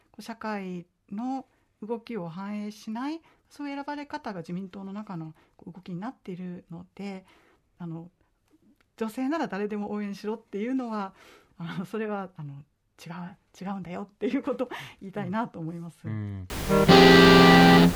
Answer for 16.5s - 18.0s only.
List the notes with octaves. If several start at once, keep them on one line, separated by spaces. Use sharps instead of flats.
D#3 G3
F3 C4 G4 G#4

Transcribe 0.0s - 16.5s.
社会の動きを反映しないそういう選ばれ方が自民党の中の動きになっているのであの女性なら誰でも応援しろっていうのはあのそれはあの違う違うんだよっていうことを言いたいなと思います。うん。